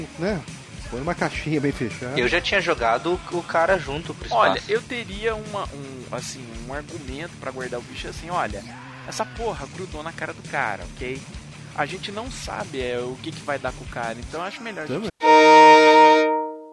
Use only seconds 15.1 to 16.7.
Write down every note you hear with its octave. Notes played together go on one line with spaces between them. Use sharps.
D#4 A#4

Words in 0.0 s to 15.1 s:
né? Põe numa caixinha bem fechada. Eu já tinha jogado o cara junto pro espaço. Olha, eu teria uma, um, assim, um argumento pra guardar o bicho assim, olha, essa porra grudou na cara do cara, ok? A gente não sabe é, o que, que vai dar com o cara, então eu acho melhor a Também.